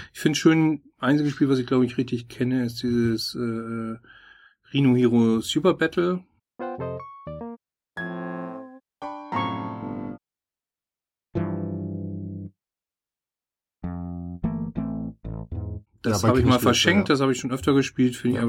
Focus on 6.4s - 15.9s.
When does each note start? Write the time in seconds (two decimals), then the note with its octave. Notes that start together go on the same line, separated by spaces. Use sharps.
6.59 B3 F4 C5 F#5 G5
6.78 F2 C3 A4 C5 D#5
7.00 C#6
7.27 D#2 D5
7.41 A#3
7.97 A2 F3 C4 G#6
9.02 D4 G5 B5 C#6
9.32 F#2 A2 C3 F3 A#5 C#6
9.81 G1
11.35 G2 E3 F3
13.84 F2
14.44 G1 E3 A3 A#3
14.76 A1 E3 A3 C4
15.25 A1
15.52 E2 G#2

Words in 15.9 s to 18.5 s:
Das Ja, habe ich mal verschenkt, ja. das habe ich schon öfter gespielt, finde ich Ja.